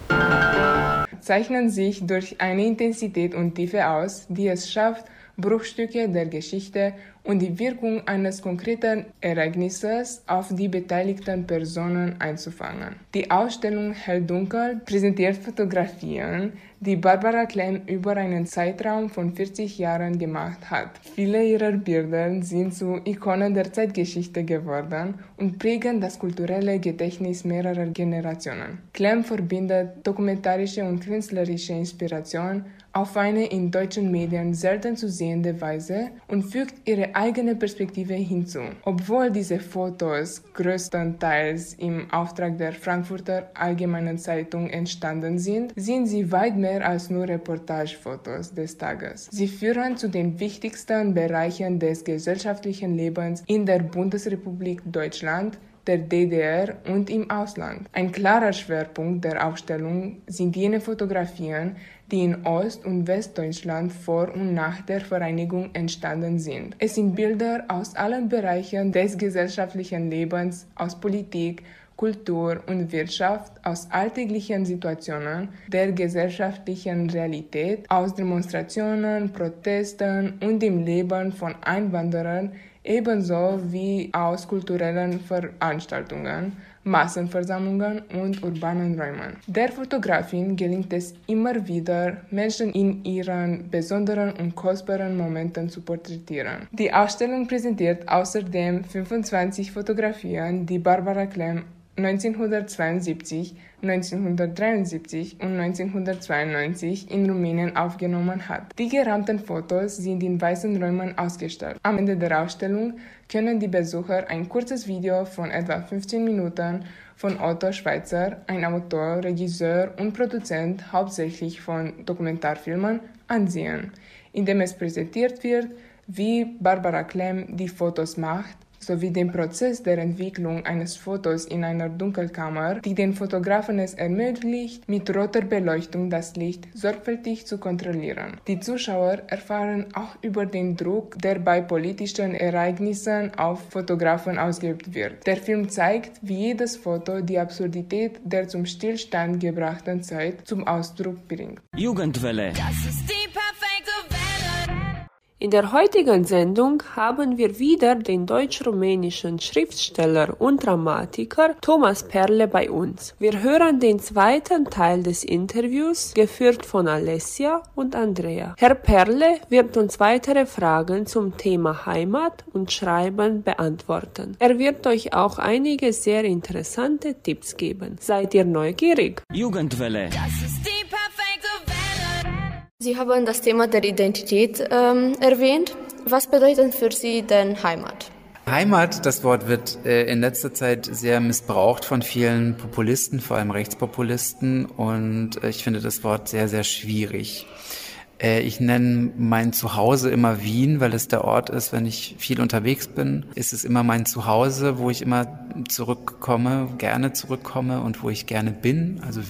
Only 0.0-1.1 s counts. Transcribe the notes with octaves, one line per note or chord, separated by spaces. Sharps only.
E2 D3 F3 F6
G6
D2 F6
G6
D3 G3 F6
E6
D2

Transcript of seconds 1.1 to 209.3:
zeichnen sich durch eine Intensität und Tiefe aus, die es schafft, Bruchstücke der Geschichte und die Wirkung eines konkreten Ereignisses auf die beteiligten Personen einzufangen. Die Ausstellung Hell-Dunkel präsentiert Fotografien, die Barbara Klemm über einen Zeitraum von 40 Jahren gemacht hat. Viele ihrer Bilder sind zu Ikonen der Zeitgeschichte geworden und prägen das kulturelle Gedächtnis mehrerer Generationen. Klemm verbindet dokumentarische und künstlerische Inspiration auf eine in deutschen Medien selten zu sehende Weise und fügt ihre eigene Perspektive hinzu. Obwohl diese Fotos größtenteils im Auftrag der Frankfurter Allgemeinen Zeitung entstanden sind, sind sie weit mehr als nur Reportagefotos des Tages. Sie führen zu den wichtigsten Bereichen des gesellschaftlichen Lebens in der Bundesrepublik Deutschland, der DDR und im Ausland. Ein klarer Schwerpunkt der Ausstellung sind jene Fotografien, die in Ost- und Westdeutschland vor und nach der Vereinigung entstanden sind. Es sind Bilder aus allen Bereichen des gesellschaftlichen Lebens, aus Politik, Kultur und Wirtschaft, aus alltäglichen Situationen der gesellschaftlichen Realität, aus Demonstrationen, Protesten und dem Leben von Einwanderern, ebenso wie aus kulturellen Veranstaltungen, Massenversammlungen und urbanen Räumen. Der Fotografin gelingt es immer wieder, Menschen in ihren besonderen und kostbaren Momenten zu porträtieren. Die Ausstellung präsentiert außerdem 25 Fotografien, die Barbara Klemm 1972, 1973 und 1992 in Rumänien aufgenommen hat. Die gerahmten Fotos sind in weißen Räumen ausgestellt. Am Ende der Ausstellung können die Besucher ein kurzes Video von etwa 15 Minuten von Otto Schweitzer, ein Autor, Regisseur und Produzent hauptsächlich von Dokumentarfilmen, ansehen, in dem es präsentiert wird, wie Barbara Klemm die Fotos macht, sowie den Prozess der Entwicklung eines Fotos in einer Dunkelkammer, die den Fotografen es ermöglicht, mit roter Beleuchtung das Licht sorgfältig zu kontrollieren. Die Zuschauer erfahren auch über den Druck, der bei politischen Ereignissen auf Fotografen ausgeübt wird. Der Film zeigt, wie jedes Foto die Absurdität der zum Stillstand gebrachten Zeit zum Ausdruck bringt. Jugendwelle. Das ist die. In der heutigen Sendung haben wir wieder den deutsch-rumänischen Schriftsteller und Dramatiker Thomas Perle bei uns. Wir hören den zweiten Teil des Interviews, geführt von Alessia und Andrea. Herr Perle wird uns weitere Fragen zum Thema Heimat und Schreiben beantworten. Er wird euch auch einige sehr interessante Tipps geben. Seid ihr neugierig? Jugendwelle. Sie haben das Thema der Identität ähm, erwähnt. Was bedeutet für Sie denn Heimat? Heimat, das Wort wird äh, in letzter Zeit sehr missbraucht von vielen Populisten, vor allem Rechtspopulisten. Und äh, ich finde das Wort sehr, sehr schwierig. Äh, ich nenne mein Zuhause immer Wien, weil es der Ort ist, wenn ich viel unterwegs bin. Ist es immer mein Zuhause, wo ich immer zurückkomme, gerne zurückkomme und wo ich gerne bin. Also